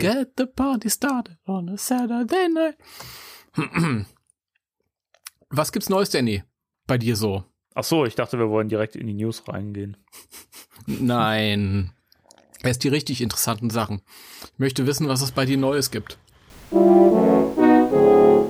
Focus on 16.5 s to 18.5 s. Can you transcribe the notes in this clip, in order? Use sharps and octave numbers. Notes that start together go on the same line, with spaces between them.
G3 E4 F4
F#2 E3 A3
B2 B3 D#4 F#4
D2 A2 D3 F#3 C4 G#4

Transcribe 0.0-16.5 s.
Get the party started on a Saturday night. Was gibt's Neues, Danny? Bei dir so? Ach so, ich dachte, wir wollen direkt in die News reingehen. Nein. Erst die richtig interessanten Sachen. Ich möchte wissen, was es bei dir Neues gibt.